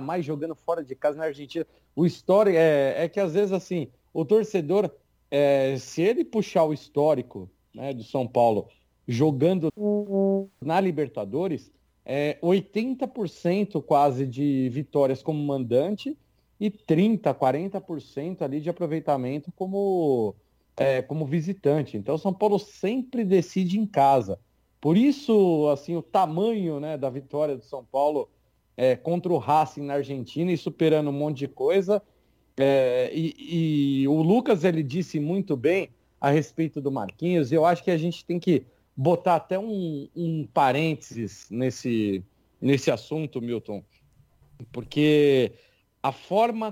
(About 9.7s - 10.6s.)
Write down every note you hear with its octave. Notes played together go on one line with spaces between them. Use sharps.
G#3
G3